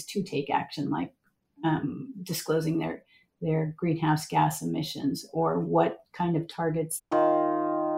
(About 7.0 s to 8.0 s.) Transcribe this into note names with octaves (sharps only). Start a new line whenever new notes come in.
D#3 D#4 F4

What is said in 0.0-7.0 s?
to take action, like um, disclosing their their greenhouse gas emissions or what kind of targets